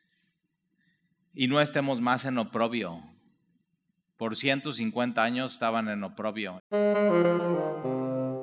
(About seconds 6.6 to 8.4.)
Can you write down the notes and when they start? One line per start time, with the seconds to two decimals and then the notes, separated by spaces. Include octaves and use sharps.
6.72 G#3
6.94 G#3
7.10 F3
7.24 F3
7.39 F3
7.54 D#3
7.84 C3